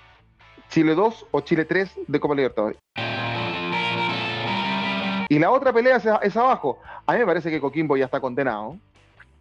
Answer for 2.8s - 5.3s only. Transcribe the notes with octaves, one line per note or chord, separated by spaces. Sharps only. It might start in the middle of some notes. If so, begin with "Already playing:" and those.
A#2 G4
A#2
F3 A4
F3
A#2 A#4
F3
A#4
A#2 A4
A#2
G3 A#4
G3
G3
G3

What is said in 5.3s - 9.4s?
Y la otra pelea es, es, abajo. A mí me parece que Coquimbo ya está condenado.